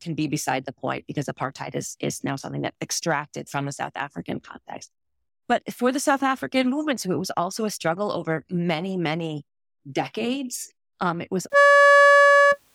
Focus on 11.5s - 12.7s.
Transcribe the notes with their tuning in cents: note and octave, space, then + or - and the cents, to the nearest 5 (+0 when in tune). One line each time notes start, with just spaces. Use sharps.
C#5 +45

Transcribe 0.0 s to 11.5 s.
can be beside the point because apartheid is, is now something that extracted from the South African context. But for the South African movement, so it was also a struggle over many, many decades. Um, it was